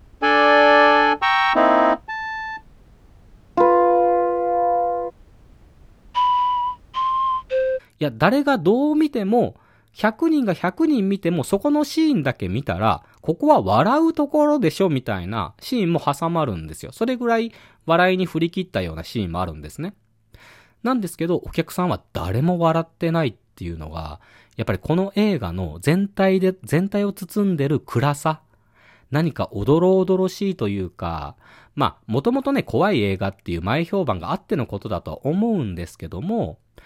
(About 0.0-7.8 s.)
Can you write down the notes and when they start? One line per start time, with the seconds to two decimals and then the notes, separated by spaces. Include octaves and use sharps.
0.22 D4 A4 D5 G#5
1.22 G5 A#5 C#6 E6
1.55 A#3 C4 D#4 E4
2.09 A5
3.57 F4 B4
6.15 B5
6.95 C6
7.50 C5